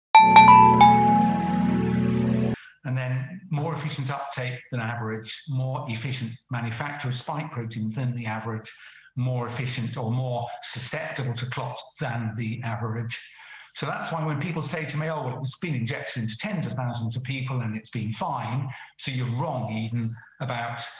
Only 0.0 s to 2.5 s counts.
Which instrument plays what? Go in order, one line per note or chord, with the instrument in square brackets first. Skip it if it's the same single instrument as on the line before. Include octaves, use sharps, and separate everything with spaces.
[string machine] E2 B2 F#3 A3 [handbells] A5
[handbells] A5
B5
G#5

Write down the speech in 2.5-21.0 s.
And then more efficient uptake than average, more efficient manufacture of spike protein than the average, more efficient or more susceptible to clots than the average. So that's why when people say to me, oh, well, it's been injected into tens of thousands of people and it's been fine, so you're wrong even about